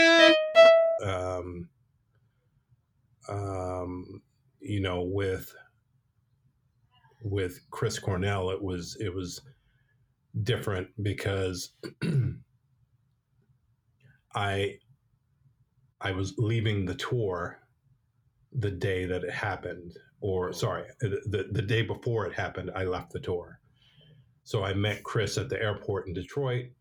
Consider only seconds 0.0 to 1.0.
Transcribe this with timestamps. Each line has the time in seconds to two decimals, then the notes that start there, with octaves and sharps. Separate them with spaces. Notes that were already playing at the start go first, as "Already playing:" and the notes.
Already playing: E4
0.19 D#5
0.56 E5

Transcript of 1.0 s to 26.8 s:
Um, um, you know, with with Chris Cornell, it was it was different because I I was leaving the tour the day that it happened, or sorry, the the day before it happened, I left the tour. So I met Chris at the airport in Detroit.